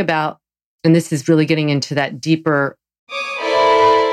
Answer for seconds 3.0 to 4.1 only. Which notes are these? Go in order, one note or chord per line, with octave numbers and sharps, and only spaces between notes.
C#5 D6 D#6
E4 A4 A#4 C5 D5 B5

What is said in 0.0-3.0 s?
about, and this is really getting into that deeper